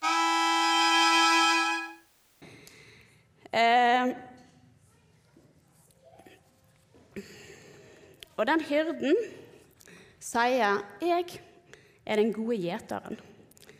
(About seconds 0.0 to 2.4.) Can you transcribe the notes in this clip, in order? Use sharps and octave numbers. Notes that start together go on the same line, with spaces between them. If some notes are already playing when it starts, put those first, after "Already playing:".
E4 G5 G#5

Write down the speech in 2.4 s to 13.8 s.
Eh, og den hyrden sier, 'Jeg er den gode gjeteren'.